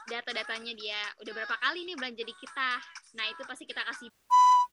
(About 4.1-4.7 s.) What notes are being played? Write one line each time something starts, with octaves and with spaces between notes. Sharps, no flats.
B5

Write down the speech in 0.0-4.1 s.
data-datanya dia, udah berapa kali nih belanja di kita. Nah, itu pasti kita kasih